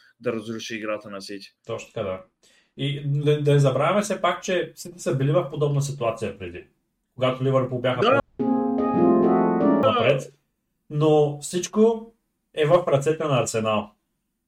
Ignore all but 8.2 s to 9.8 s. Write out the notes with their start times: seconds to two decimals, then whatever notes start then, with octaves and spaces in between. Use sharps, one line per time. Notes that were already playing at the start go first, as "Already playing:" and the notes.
8.39 A#3 C4 G#4
8.78 G#4 D#5
8.94 F3 G3 A3 C4 E4 F4
9.23 F#4 A4 D#5 E5
9.60 G#3 C#4 D4 E4 A#4 D5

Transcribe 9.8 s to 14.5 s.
по-напред, но всичко е в ръцете на Арсенал.